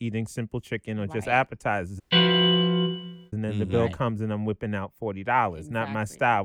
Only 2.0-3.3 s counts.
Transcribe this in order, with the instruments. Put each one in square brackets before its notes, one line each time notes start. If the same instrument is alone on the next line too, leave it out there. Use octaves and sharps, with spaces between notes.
[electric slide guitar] F3 F#4 B4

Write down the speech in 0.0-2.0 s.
eating simple chicken or just appetizers.